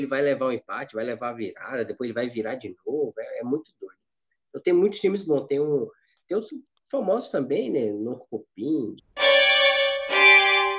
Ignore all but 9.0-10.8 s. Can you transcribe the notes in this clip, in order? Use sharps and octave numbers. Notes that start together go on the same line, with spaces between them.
C#5 D5 G5 C#6 A6
G4 D5 G#5 C6 D6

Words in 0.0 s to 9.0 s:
ele vai levar o empate, vai levar a virada, depois ele vai virar de novo. É, é muito doido. Então, tem muitos times bons. Tem, um, tem outros famosos também, né? Norcoping,